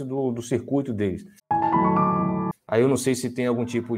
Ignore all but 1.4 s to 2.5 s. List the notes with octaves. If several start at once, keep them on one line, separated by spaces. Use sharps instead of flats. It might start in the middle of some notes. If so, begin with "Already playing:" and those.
A2 G#5
A5
F#3 A3 B5
C#6
A2 D6
F#3 A3